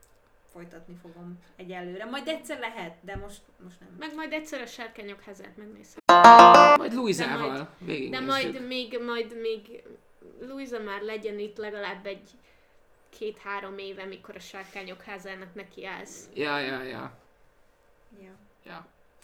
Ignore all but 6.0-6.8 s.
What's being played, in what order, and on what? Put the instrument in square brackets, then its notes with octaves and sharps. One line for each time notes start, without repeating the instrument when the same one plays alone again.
[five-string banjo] F3
A#3
F3
D4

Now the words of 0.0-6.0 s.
folytatni fogom egyelőre. Majd egyszer lehet, de most, most nem. Meg majd egyszer a Sárkányok házát megnézem.